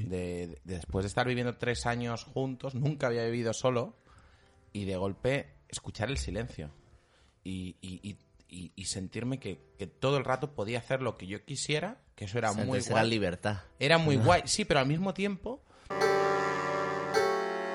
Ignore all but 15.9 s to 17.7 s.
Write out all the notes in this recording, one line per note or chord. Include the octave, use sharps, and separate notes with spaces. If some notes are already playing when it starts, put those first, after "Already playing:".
Already playing: F#2 D3 G3
G4 A4
F#3 A3 C#4 F4 G4 A4